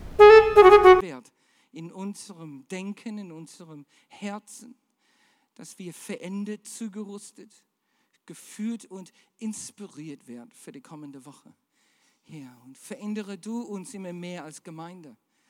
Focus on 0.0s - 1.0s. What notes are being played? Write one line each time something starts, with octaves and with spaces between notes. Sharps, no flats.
G#4
A4
G#4
F#4
G#4
F#4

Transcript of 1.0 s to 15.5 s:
wird in unserem Denken, in unserem Herzen, dass wir verändert, zugerüstet, geführt und inspiriert werden für die kommende Woche. Ja, und verändere du uns immer mehr als Gemeinde.